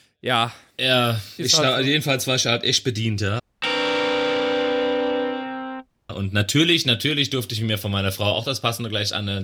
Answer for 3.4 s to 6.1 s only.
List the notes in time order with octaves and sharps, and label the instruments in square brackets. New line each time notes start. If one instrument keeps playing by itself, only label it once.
[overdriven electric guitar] C4 A#4 [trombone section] D4 B4